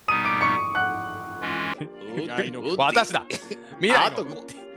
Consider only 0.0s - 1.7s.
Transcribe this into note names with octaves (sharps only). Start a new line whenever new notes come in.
B2 G3 B3 D#4 D#6 D#7
D6 D7
C#6 C#7
F#5 F#6
E3 G#3 C#4 F4